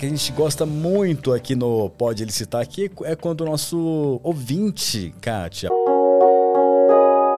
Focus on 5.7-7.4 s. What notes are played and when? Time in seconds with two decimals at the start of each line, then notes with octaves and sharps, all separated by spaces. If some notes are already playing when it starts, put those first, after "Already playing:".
Already playing: F#4 A#4
5.86 C#4
6.21 F#4 A#4
6.55 C#4
6.89 G#4 B4 D#5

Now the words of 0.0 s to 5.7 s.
a gente gosta muito aqui no Pode Licitar aqui é quando o nosso ouvinte, Kátia,